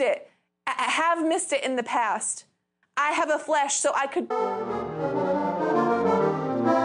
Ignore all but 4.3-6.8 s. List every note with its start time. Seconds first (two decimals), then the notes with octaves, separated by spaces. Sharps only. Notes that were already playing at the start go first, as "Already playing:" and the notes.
Already playing: B3 A4
4.38 G3
4.53 A#2
4.68 D2 G#4
4.84 D#3
4.98 C3 C#4
5.13 F#3 D4
5.23 C#4
5.29 G2 D4
5.44 F3
5.58 D3 D#4
5.73 A#3 F4
5.88 F#2 A#4
6.04 G3 A4
6.19 D#3 G4
6.33 C4
6.48 A#2
6.64 C4 E4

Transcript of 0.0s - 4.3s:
it, I have missed it in the past I have a flesh, so I could